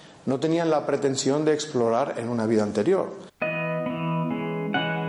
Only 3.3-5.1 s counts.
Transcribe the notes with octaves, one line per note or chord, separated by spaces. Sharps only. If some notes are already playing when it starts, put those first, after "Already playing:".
E3 B3 D#5
E3 B3
E3 G#3 C#4
E3 G#3 C#4 F#5